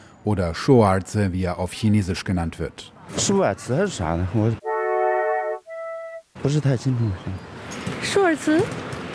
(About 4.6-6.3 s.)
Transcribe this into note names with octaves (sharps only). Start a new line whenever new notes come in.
F#4 A4 D#5
E5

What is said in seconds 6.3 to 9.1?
Shoarze?